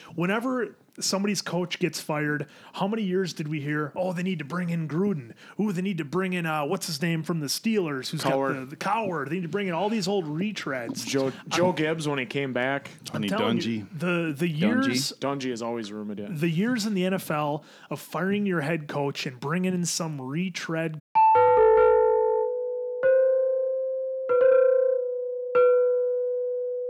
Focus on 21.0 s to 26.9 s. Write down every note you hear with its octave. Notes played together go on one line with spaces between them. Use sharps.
A5
B4
B4
A4
B4
C5
B4
C5
B4
B4